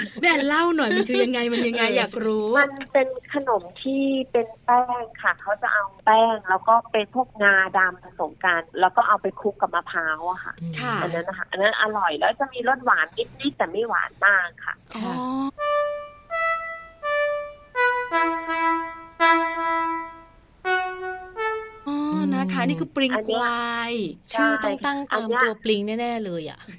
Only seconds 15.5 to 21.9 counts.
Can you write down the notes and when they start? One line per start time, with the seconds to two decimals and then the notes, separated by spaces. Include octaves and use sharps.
15.59 D5
16.31 E5
17.04 D5
17.76 B4
18.12 E4
18.48 E4
19.20 E4
19.57 E4
20.65 F#4
21.01 F#4
21.37 A4